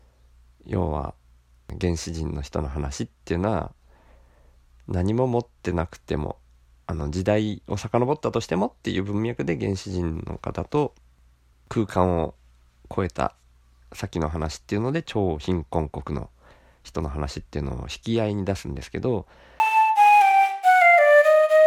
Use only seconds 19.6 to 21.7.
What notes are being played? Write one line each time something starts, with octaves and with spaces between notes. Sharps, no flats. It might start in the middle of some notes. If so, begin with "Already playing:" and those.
Already playing: A5
G#5
G5
F#5
F5
D5
D#5
D#5